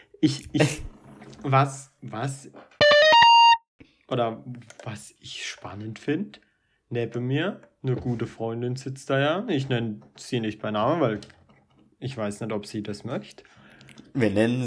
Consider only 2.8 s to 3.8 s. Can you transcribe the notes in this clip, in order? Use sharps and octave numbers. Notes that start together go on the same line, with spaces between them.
D5
D5
D#5
A#5
A#5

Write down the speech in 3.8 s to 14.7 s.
oder was ich spannend finde, neben mir eine gute Freundin sitzt da ja. Ich nenne sie nicht bei Namen, weil ich weiß nicht, ob sie das möchte. Wir nennen